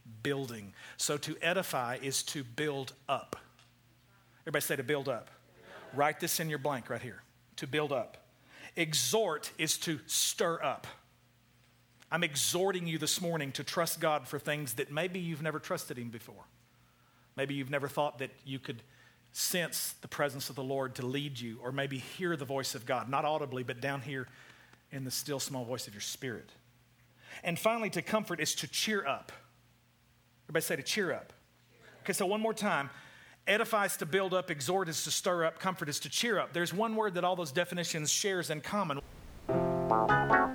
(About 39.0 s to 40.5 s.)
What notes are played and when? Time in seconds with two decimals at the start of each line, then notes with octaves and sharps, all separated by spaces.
39.49 C3 F3
39.90 A2
40.09 C#2 G#4 B4 F#6 A6
40.30 A3 C4 C#4 F#4